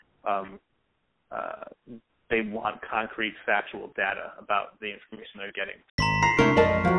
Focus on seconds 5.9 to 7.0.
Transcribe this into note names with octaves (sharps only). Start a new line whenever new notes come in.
G#1 A#5 C6 B6
A#5 C7
C3 G#3 A3 D4 E4 A#4 C#6
A1 F2 G#3 A#4 D5 D#5 A5
F3 F#3